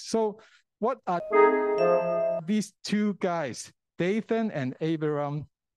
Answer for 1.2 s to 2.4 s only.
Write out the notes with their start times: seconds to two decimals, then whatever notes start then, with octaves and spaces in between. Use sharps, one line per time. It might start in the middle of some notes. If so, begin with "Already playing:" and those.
Already playing: D#5
1.31 A3 C4 D#4 G#4
1.78 F3 E5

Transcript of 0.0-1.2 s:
So what are